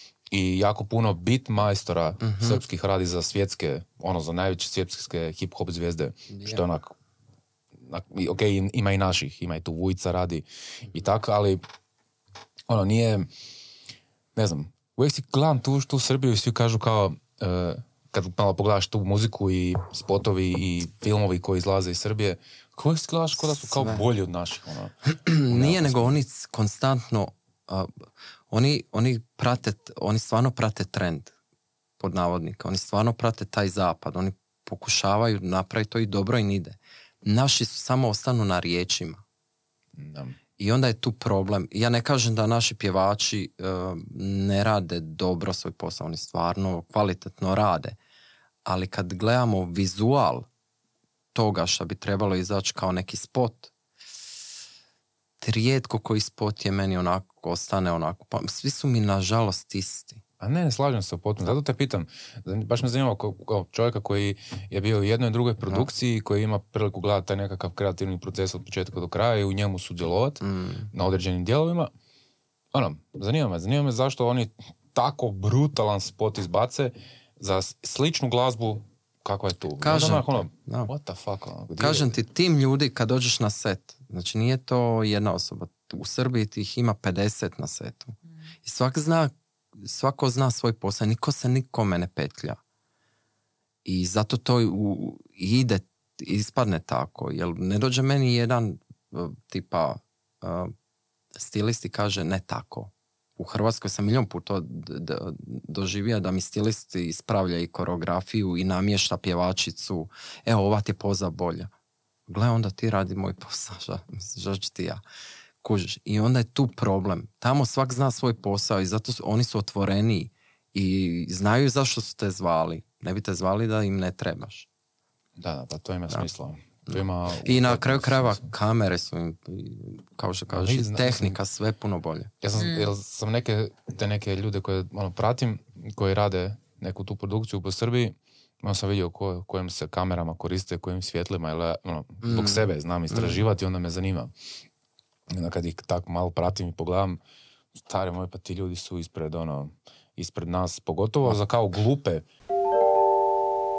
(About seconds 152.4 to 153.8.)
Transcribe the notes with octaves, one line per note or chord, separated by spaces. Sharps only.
G4 F5
A5
A#4 D5
G5
G4 A5